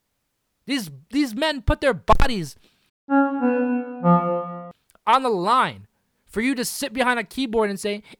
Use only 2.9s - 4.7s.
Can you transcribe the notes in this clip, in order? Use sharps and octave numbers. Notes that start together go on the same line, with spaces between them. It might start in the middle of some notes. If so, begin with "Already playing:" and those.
C#4
B3
F3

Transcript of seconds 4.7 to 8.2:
on the line for you to sit behind a keyboard and say,